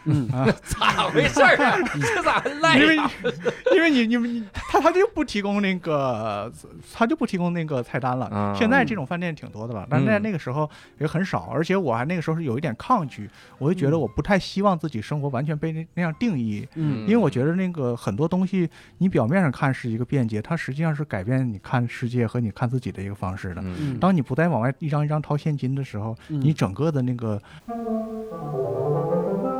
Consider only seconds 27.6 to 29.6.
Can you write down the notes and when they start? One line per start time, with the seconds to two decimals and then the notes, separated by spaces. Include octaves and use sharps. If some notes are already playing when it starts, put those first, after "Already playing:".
27.68 A#3
27.84 A3
28.31 E3
28.41 D3
28.53 C3
28.63 A#2
28.74 C3
28.84 D3
28.94 E3
29.10 F3
29.27 G3
29.42 C4